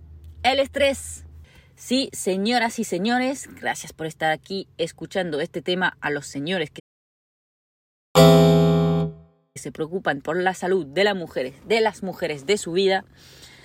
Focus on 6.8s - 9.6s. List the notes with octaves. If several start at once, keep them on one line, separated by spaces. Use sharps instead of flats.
E2 C4 E5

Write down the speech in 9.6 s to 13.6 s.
se preocupan por la salud de las mujeres, de las mujeres de su vida